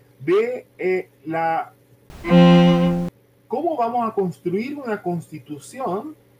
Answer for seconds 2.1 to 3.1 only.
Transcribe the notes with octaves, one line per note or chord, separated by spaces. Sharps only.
F3 C4